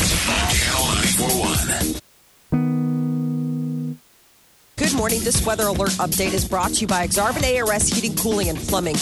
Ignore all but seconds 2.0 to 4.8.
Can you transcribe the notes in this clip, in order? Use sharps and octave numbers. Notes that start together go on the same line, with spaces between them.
D#3 B3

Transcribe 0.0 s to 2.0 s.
Channel 941.